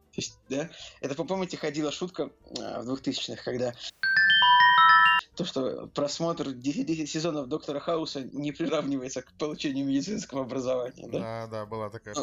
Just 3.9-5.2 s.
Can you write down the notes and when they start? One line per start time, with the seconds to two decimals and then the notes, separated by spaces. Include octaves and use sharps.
4.03 G6
4.17 A6
4.30 G7
4.42 B5
4.60 A#6
4.78 E6
4.89 A6
5.06 F7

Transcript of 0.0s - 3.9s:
То есть, да, это, по- помните, ходила шутка а, в 2000-х, когда